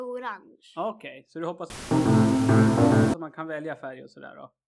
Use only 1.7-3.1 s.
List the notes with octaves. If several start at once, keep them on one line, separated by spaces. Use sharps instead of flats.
C3 D#3
A2 C3
A2 C3
G2 A#2
A2 C3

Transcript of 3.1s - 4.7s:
att man kan välja färg och sådär då?